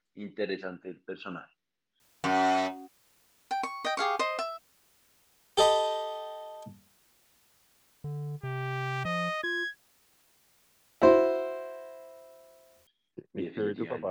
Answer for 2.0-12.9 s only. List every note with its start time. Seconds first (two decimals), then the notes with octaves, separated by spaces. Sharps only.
2.24 F#2
3.51 G5
3.63 C#6
3.85 D#5 G5
3.97 G4 G#4 F5 C#6
4.19 C5 D#5
4.39 E5
5.58 G4 A4 D#5 B5
8.04 D3
8.43 C3 G4
9.05 F3 D#5
9.44 F4 G#6
11.02 E4 F#4 C5